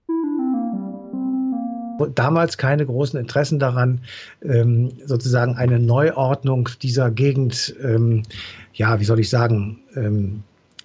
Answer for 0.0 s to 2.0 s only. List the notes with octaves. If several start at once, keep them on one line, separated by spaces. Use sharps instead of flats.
E4
D4
C4
A#3
G3
G3
C4
C4
A#3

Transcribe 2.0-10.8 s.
damals keine großen Interessen daran, ähm, sozusagen eine Neuordnung dieser Gegend, ähm, ja, wie soll ich sagen, ähm,